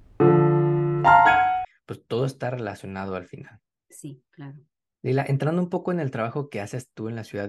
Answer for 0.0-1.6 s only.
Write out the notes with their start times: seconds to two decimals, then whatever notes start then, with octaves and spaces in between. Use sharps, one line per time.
0.20 D3 F3
1.04 F5 A5 A#5 C6 F6
1.25 F#5 F6 G#6 C#7 D#7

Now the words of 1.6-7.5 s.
pues todo está relacionado al final. Sí, claro. Lila, entrando un poco en el trabajo que haces tú en la ciudad